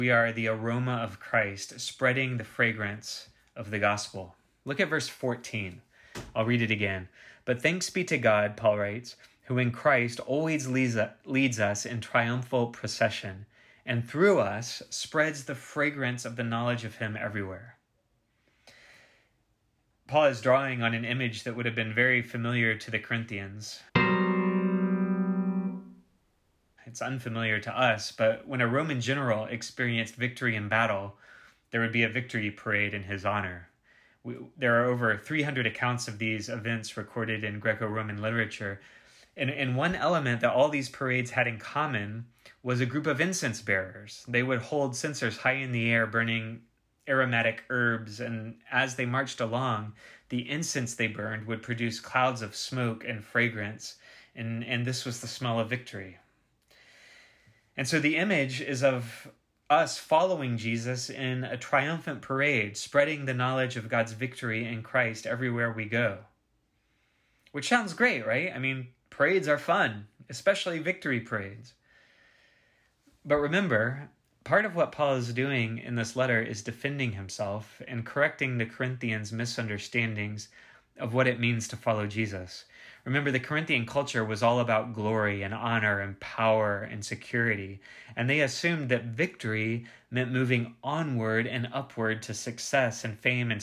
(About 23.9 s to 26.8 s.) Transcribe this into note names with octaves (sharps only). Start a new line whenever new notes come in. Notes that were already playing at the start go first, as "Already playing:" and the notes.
F#3 G3 B3 A#4 C5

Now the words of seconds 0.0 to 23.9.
We are the aroma of Christ, spreading the fragrance of the gospel. Look at verse 14. I'll read it again. But thanks be to God, Paul writes who in Christ always leads, us in triumphal procession, and through us spreads the fragrance of the knowledge of Him everywhere. Paul is drawing on an image that would have been very familiar to the Corinthians.